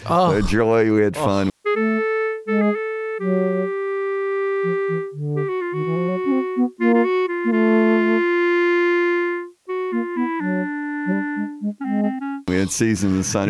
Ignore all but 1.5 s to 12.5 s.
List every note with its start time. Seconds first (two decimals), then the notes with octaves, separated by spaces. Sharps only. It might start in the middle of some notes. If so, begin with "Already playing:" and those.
1.66 G#4
1.75 A3 A4
2.47 G#3 A4
2.62 G#4
2.76 A4
3.19 F#3 G4
4.63 F3
4.89 E3
5.13 D3
5.36 G4
5.49 F#4
5.61 F4
5.73 D#3 F#4
5.85 E3
5.96 F3
6.08 F#3
6.25 C#4
6.32 C4
6.56 B3
6.80 A#3 F4
6.94 F4
7.04 F#4
7.28 F4
7.45 A#3
7.52 A3 F4
9.68 F#4
9.92 A#3 F4
10.16 B3 E4
10.40 F#3 D4
11.06 F#3
11.12 G3
11.36 G#3
11.61 G#3
11.80 C#4
11.85 G#3 C4
12.03 C4
12.21 C#4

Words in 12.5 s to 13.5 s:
We had Seasons in the Sun.